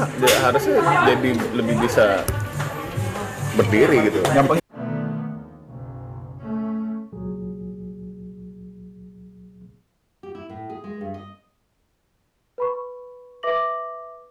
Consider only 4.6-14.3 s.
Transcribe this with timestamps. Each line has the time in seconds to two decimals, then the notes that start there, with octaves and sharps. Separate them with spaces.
4.71 B2 D3 D#3 F3 A3 B3
5.26 D#2
5.65 F#1 B1
6.39 A3 C#4
7.12 C#2 A#2 F#3 G#4
10.23 G4
10.35 E4
10.50 A2
10.70 G#4
10.84 G#3
11.01 G2
11.14 D#5
12.58 B4 B5 C#6
13.43 B4 E5 D6 A#6 F#7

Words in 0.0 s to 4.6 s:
ya harusnya jadi lebih bisa berdiri gitu. Gampang